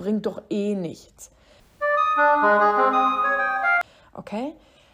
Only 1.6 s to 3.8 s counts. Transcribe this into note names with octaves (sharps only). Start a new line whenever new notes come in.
D5
D#6
D4
G#3
G#4
C4
D#6
C#5
G5
F5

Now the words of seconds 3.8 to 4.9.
Okay?